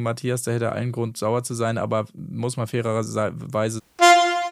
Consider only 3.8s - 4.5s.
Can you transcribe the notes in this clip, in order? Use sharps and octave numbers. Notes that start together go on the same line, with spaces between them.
F4